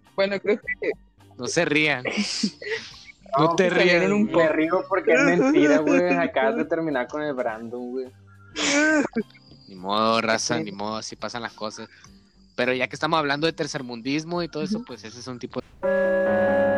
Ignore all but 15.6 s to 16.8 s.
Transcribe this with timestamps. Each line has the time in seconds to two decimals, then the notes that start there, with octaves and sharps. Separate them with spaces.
15.83 G3 C#5
16.04 E4
16.26 G#2
16.48 C#4